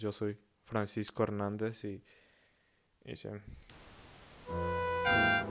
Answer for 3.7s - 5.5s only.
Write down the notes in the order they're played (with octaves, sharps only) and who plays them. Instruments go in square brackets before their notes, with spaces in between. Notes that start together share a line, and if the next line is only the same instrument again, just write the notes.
[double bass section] F2 [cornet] B4
[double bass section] G#1 D#2 E3 [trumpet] F5 [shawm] G5